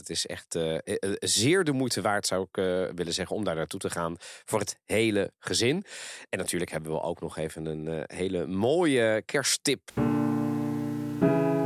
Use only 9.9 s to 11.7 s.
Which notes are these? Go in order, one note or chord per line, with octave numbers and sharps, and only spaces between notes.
A#2 D3
C#3 E3